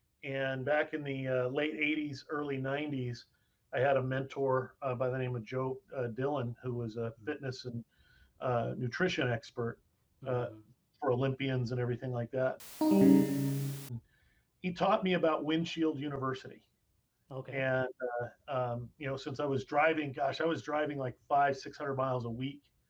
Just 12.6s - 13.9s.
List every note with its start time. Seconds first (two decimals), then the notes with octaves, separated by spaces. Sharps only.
12.81 D#4
12.91 G3
13.01 C#3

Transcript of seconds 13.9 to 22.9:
And he taught me about Windshield University. okay. And uh, um, you know, since I was driving, gosh, I was driving like five, six hundred miles a week